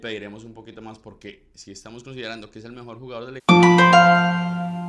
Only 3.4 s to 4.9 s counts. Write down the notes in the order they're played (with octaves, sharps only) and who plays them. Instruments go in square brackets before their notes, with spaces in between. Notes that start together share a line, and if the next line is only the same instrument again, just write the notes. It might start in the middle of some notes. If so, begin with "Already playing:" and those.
[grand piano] F3 [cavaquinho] D6
[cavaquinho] B5
C5
F5